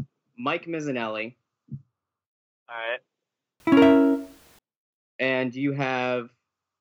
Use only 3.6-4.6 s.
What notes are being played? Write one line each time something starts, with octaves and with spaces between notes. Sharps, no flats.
C#4 E4 A#4 E5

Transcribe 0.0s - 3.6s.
have Mike Missanelli. All right.